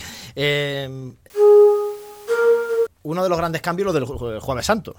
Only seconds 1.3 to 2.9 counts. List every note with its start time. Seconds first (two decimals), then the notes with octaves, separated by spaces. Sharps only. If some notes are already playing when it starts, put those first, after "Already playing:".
1.35 G#4
2.28 A#4
2.69 A#4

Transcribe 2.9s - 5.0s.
uno de los grandes cambios lo del Jueves Santo.